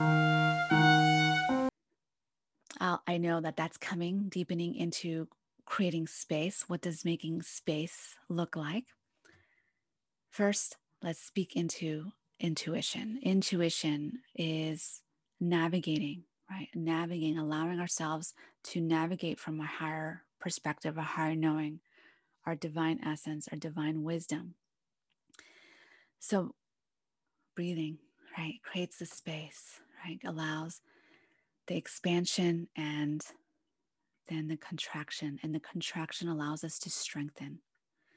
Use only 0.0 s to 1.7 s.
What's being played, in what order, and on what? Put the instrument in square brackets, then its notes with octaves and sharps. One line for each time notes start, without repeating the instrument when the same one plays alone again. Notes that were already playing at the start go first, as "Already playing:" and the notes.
Already playing: [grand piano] D#3 [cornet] F5
[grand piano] D#3 [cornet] F#5
[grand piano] C4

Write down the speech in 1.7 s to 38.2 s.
I'll, I know that that's coming, deepening into creating space. What does making space look like? First, let's speak into intuition. Intuition is navigating, right? Navigating, allowing ourselves to navigate from a higher perspective, a higher knowing, our divine essence, our divine wisdom. So, breathing, right, creates the space, right, allows the expansion and then the contraction. And the contraction allows us to strengthen.